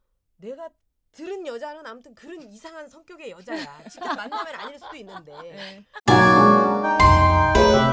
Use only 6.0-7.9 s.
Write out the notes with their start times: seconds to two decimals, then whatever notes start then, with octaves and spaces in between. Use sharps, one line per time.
6.08 B1 A#3 C#4 D#4 F#4 D5 F#5 G#5
6.36 G#3 D4
6.83 D#4 G5
7.00 B1 F2 C6
7.55 A3 G#4 B4 C#5
7.73 C3 G4 E5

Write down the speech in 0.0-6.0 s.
내가 들은 여자는 아무튼 그런 이상한 성격의 여자야. 직접 만나면 아닐 수도 있는데 네.